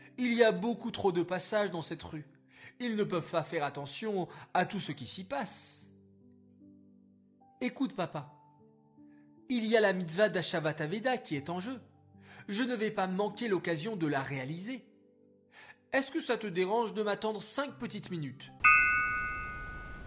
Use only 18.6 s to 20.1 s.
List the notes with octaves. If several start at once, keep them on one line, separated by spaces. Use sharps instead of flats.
D#6 F#6 C7 C#7 D#7 E7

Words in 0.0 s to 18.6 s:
Il y a beaucoup trop de passages dans cette rue. Ils ne peuvent pas faire attention à tout ce qui s'y passe. Écoute, papa. Il y a la mitzvah d'Ashavataveda qui est en jeu. Je ne vais pas manquer l'occasion de la réaliser. Est-ce que ça te dérange de m'attendre cinq petites minutes?